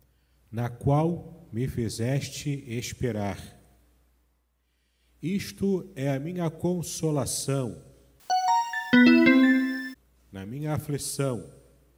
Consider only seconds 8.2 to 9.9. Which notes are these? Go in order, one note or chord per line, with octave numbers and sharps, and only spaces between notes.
F#5
A#5
A6
B3
E4
C4
A6